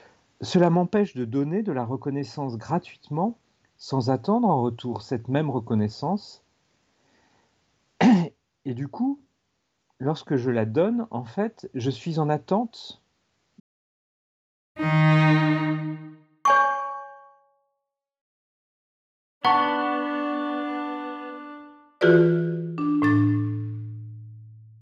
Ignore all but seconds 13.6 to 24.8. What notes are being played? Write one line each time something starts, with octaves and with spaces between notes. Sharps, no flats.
D#3 D#4
C#5 G#5 C#6
B3 D4 F#5 A5 C#6
E3 F4 F#4 G#4 B4 D5
D4
A2 D4 A6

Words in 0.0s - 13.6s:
Cela m'empêche de donner de la reconnaissance gratuitement sans attendre en retour cette même reconnaissance. Et du coup, lorsque je la donne, en fait, je suis en attente